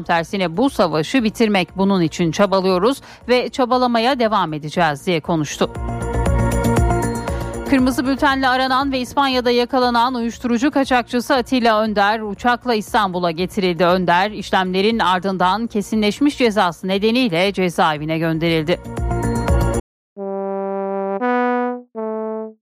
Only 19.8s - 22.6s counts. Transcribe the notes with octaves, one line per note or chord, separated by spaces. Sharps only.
G3
B3
A3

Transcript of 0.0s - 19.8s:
tersine bu savaşı bitirmek bunun için çabalıyoruz ve çabalamaya devam edeceğiz diye konuştu. Kırmızı bültenle aranan ve İspanya'da yakalanan uyuşturucu kaçakçısı Atilla Önder uçakla İstanbul'a getirildi. Önder işlemlerin ardından kesinleşmiş cezası nedeniyle cezaevine gönderildi.